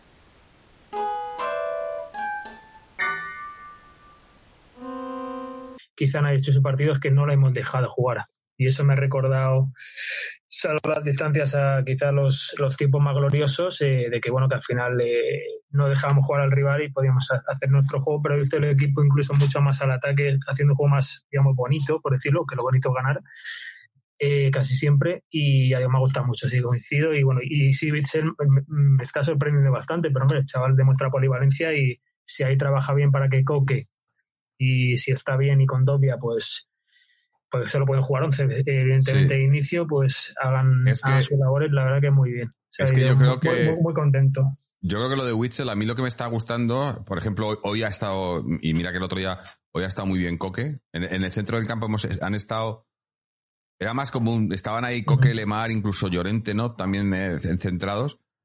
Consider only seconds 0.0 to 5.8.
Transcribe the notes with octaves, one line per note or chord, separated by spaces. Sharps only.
G#4 B4
B4 C5 D5 E5
G5 G#5
A5
D6 F#6 A6 A#6 C7 C#7
B3 C4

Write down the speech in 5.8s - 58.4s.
quizá no haya hecho su partido es que no la hemos dejado jugar. Y eso me ha recordado, salvo las distancias a quizá los, los tiempos más gloriosos, eh, de que bueno que al final eh, no dejábamos jugar al rival y podíamos hacer nuestro juego, pero he visto el equipo incluso mucho más al ataque, haciendo un juego más, digamos, bonito, por decirlo, que lo bonito es ganar eh, casi siempre y a mí me gusta mucho, sí, coincido. Y bueno, y sí, Bitzel me, está sorprendiendo bastante, pero hombre, el chaval demuestra polivalencia y si ahí trabaja bien para que coque y si está bien y con Dobia, pues pues solo pueden jugar 11. Evidentemente, Sí. de inicio, pues hagan, Es que- hagan sus labores, la verdad que muy bien. O sea, Es que yo creo muy- que- Muy, muy contento. Yo creo que lo de Witzel, a mí lo que me está gustando, por ejemplo, hoy, hoy ha estado, y mira que el otro día, hoy ha estado muy bien Coque. En, en el centro del campo hemos, han estado, era más como un, estaban ahí Coque. Lemar, incluso Llorente, ¿no? También eh, centrados,